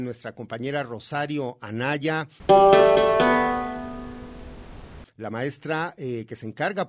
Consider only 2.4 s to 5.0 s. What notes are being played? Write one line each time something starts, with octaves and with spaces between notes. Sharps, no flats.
G3
A3
A3
B3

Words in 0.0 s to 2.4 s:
nuestra compañera Rosario Anaya,